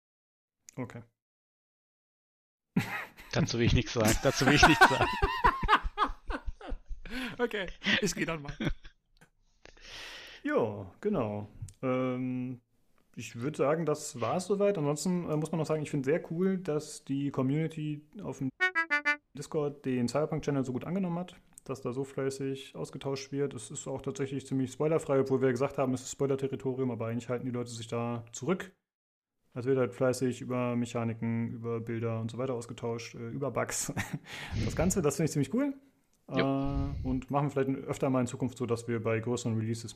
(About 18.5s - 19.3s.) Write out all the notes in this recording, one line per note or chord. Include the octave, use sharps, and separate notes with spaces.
F#4
E4
D4
D4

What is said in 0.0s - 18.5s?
Okay. Dazu will ich nichts sagen. Dazu will ich nichts sagen. Okay, ich gehe dann mal. Ja, genau. Ähm, ich würde sagen, das war es soweit. Ansonsten äh, muss man noch sagen, ich finde sehr cool, dass die Community auf dem